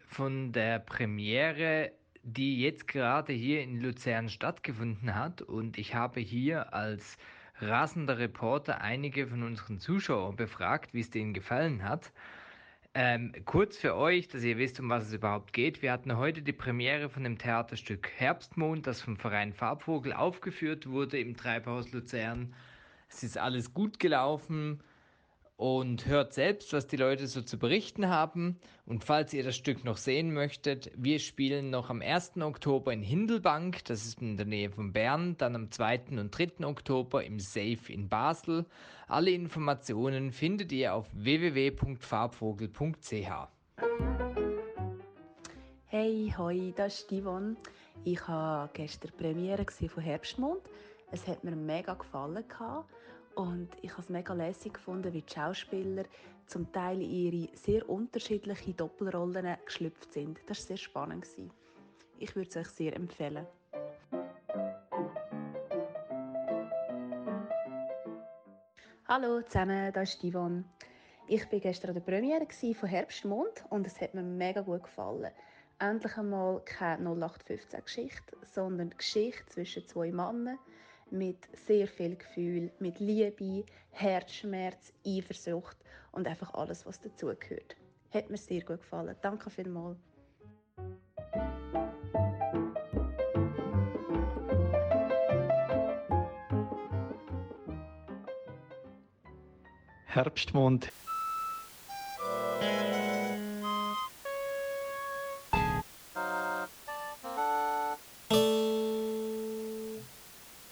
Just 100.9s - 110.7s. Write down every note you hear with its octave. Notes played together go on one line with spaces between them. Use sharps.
E6
G5
A#2 G3 B4 C5 E5 D6
G#3 G#5
F#5
C6 D#6
C#5
D1 B1 D3 G#4 A5
F#3 D#4 C5 F5
D5 A5
A#3 C4
D4 A4 F#5
A3 D5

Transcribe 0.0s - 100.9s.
von der Premiere, die jetzt gerade hier in Luzern stattgefunden hat und ich habe hier als rasender Reporter einige von unseren Zuschauern befragt, wie es denen gefallen hat. Ähm, kurz für euch, dass ihr wisst, um was es überhaupt geht. Wir hatten heute die Premiere von dem Theaterstück Herbstmond, das vom Verein Farbvogel aufgeführt wurde im Treibhaus Luzern. Es ist alles gut gelaufen und hört selbst, was die Leute so zu berichten haben. Und falls ihr das Stück noch sehen möchtet, wir spielen noch am 1. Oktober in Hindelbank, das ist in der Nähe von Bern, dann am 2. und 3. Oktober im Safe in Basel. Alle Informationen findet ihr auf www.farbvogel.ch. Hey, hoi, das ist Yvonne. Ich habe gestern Premiere von Herbstmond. Es hat mir mega gefallen. Und ich habe es mega lässig gefunden, wie die Schauspieler zum Teil in ihre sehr unterschiedlichen Doppelrollen geschlüpft sind. Das war sehr spannend. Ich würde es euch sehr empfehlen. Hallo zusammen, das ist Yvonne. Ich war gestern an der Premiere von Herbstmond und es hat mir mega gut gefallen. Endlich einmal keine 0815-Geschichte, sondern Geschichte zwischen zwei Männern, mit sehr viel Gefühl, mit Liebe, Herzschmerz, Eifersucht und einfach alles, was dazugehört. Hat mir sehr gut gefallen. Danke vielmals. Herbstmond